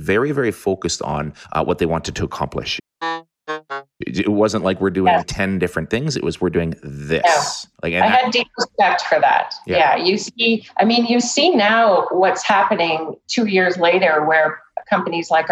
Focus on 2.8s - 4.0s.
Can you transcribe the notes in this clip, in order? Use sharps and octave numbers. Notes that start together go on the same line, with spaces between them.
E3
D#3
C#3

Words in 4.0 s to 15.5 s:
It, it wasn't like we're doing yes. 10 different things. It was we're doing this. Yeah. Like I had deep respect for that. Yeah. yeah. You see, I mean, you see now what's happening two years later where companies like